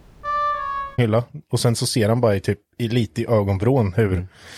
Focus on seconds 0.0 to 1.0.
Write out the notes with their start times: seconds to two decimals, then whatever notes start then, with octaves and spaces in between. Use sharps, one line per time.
0.24 D5
0.53 C#5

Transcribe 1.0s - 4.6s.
hylla. Och sen så ser han bara i, typ, i, lite i ögonvrån hur